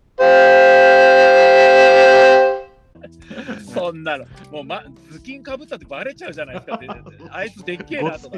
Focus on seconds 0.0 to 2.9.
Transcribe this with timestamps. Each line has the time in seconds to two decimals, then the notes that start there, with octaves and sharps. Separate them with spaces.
0.20 G4 C5 F5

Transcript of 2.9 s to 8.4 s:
そんなの、もう、ま、頭巾かぶったってバレちゃうじゃないですか。あいつでっけえなとか。